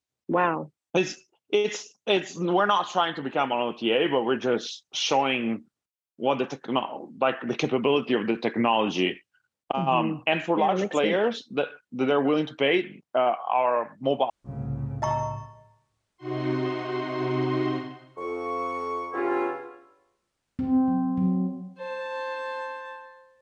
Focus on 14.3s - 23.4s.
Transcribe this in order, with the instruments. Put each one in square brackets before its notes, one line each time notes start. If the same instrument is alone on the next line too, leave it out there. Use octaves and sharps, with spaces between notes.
[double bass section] C2 A2 C#3
[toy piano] D#5 A#5 C#6
[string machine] C3 D#4 F#4 C6
[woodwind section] F2 C#6
G2 C#3 B3 C#4 E4 F4
[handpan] C4
F#3
F#3
[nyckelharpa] C5 A5